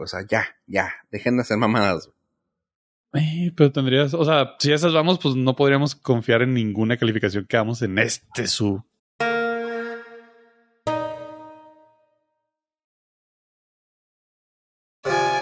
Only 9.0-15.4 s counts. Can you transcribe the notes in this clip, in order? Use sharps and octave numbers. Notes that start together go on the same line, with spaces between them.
A#3
D#4
C3 F3 D5 G#5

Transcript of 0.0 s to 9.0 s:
O sea, ya, ya, dejen de hacer mamadas. güey. Eh, pero tendrías, o sea, si esas vamos, pues no podríamos confiar en ninguna calificación que hagamos en este su